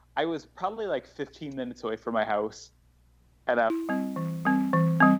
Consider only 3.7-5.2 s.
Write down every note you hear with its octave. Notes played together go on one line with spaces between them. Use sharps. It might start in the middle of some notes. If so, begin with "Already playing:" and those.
Already playing: E4
G3 C4
E3
G3 C4
E3
G3 C4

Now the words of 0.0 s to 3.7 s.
I was probably like 15 minutes away from my house, and I